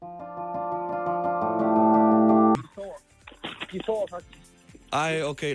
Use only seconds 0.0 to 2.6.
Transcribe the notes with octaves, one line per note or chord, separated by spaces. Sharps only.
F3
D4 F4
F3
D4 F4
F3
D4 F4
F3
D4 F4
A2
A3 D4 G4
A2
A3 D4 G4
A2
A3 D4 G4